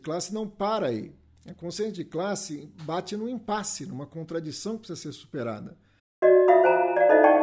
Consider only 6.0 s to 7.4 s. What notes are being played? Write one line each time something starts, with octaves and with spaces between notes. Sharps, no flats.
F#4 D5 D#5
F4 E5 F5 B5 D#6
C5 G#5 A#5
D5 F5
D#4 E4 A4 C5 D#5 E5
D5 F#5 G5 A5 C#6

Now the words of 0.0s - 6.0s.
classe não para aí. A consciência de classe bate num impasse, numa contradição que precisa ser superada.